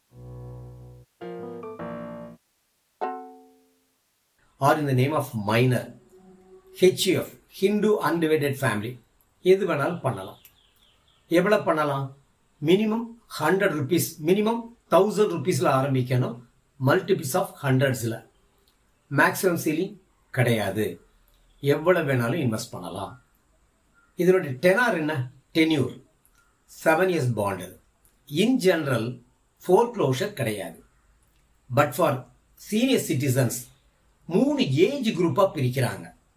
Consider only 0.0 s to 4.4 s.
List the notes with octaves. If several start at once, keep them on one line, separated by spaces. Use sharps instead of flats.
B1 B2
A#2 F3 F5
G#2 B3
A3 D6
A#1 E3 A#3 D4
C4 F#4 A4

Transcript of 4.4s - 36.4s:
or in the name of minor HUF Hindu undivided family எது வேணாலும் பண்ணலாம். எவ்வளோ பண்ணலாம்? Minimum hundred rupees minimum thousand ருபீஸில் ஆரம்பிக்கணும். மல்டிபிள்ஸ் ஆஃப் ஹண்ட்ரட்ஸில் மேக்ஸிமம் சீலிங் கிடையாது. எவ்வளோ வேணாலும் இன்வெஸ்ட் பண்ணலாம். இதனுடைய டெனார் என்ன? Tenure seven years bond in general foreclosure கிடையாது. பட் ஃபார் சீனியர் சிட்டிசன்ஸ் மூணு ஏஜ் குரூப்பாக பிரிக்கிறாங்க.